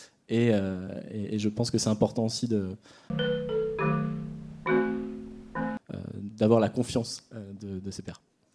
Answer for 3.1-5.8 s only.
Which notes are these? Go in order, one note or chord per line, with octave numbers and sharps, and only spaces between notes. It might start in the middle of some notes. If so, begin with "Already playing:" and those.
Already playing: D#3 F#3 A3
B4
A4
D#3 F#3 A3 G4
E3 A3 C4 F#4
E3 A3 C4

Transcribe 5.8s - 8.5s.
d'avoir la confiance euh, de, de, ses pairs.